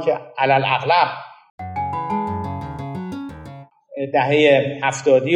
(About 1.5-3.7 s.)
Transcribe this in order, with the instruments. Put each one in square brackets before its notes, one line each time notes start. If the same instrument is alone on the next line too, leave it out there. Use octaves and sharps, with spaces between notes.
[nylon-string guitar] F#2 [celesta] F#5
[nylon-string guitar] C#3 [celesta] G#5
[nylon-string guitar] E3 [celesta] B5
[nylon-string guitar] G#3 [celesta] A5
[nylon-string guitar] F#2
C#3
D#2
C#3
F#3
C#4
D#2
C#3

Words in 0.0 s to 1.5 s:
که علل اغلب